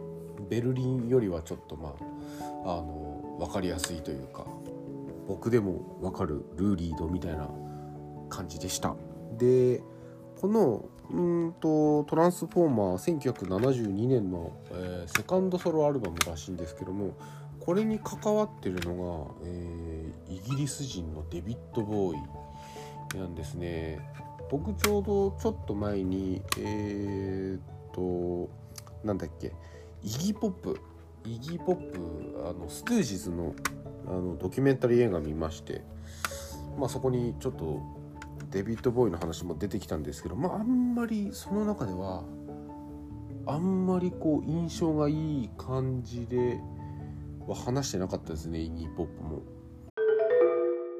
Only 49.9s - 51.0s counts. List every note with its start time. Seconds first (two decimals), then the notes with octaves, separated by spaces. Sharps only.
49.97 A4
50.08 G#4
50.19 E5
50.30 B4
50.41 F4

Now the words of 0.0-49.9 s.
ベルリンよりはちょっとまああの分かりやすいというか僕でも分かるルーリードみたいな感じでした。で このうんとトランスフォーマー1972年の、えー、セカンドソロアルバムらしいんですけども これに関わってるのが、えー、イギリス人のデビッド・ボーイなんですね。僕ちょうどちょっと前にえー、っとなんだっけイギポップイギポップあのストゥージズのあのドキュメンタリー映画見ましてまあそこにちょっとデビッド・ボーイの話も出てきたんですけど、まあ、あんまりその中ではあんまりこう印象がいい感じでは話してなかったですねイギー・ポップも。